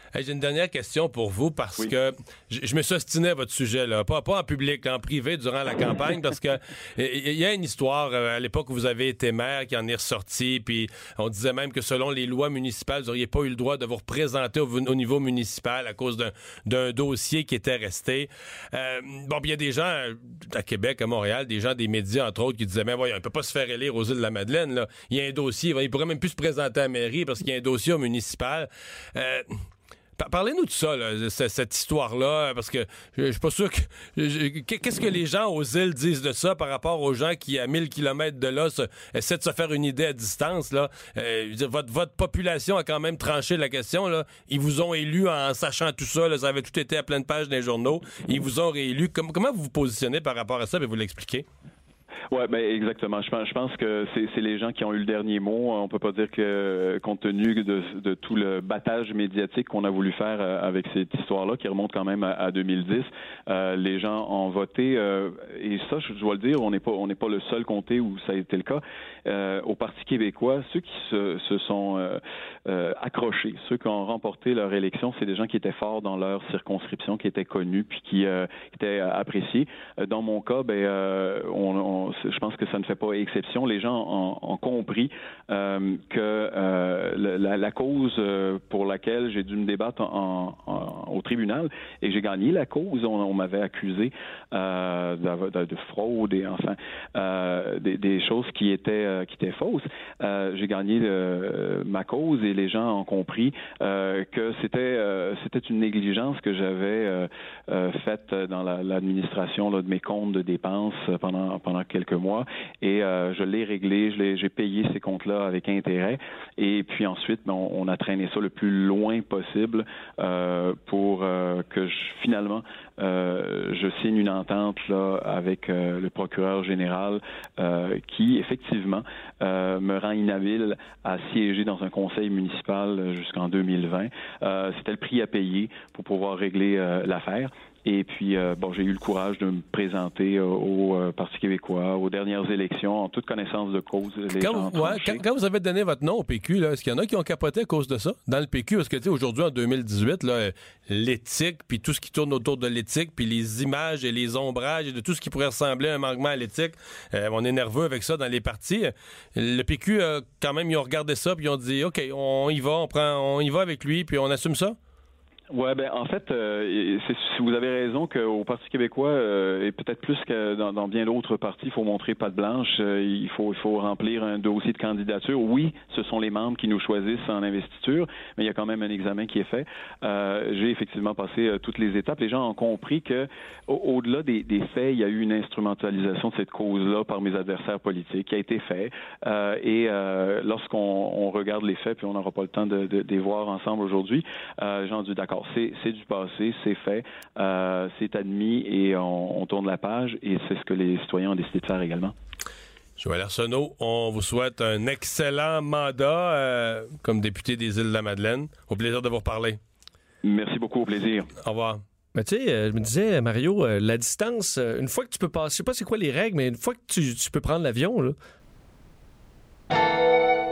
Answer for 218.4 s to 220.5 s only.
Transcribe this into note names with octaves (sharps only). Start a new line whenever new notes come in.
E3 A#3 A4 F#5
B4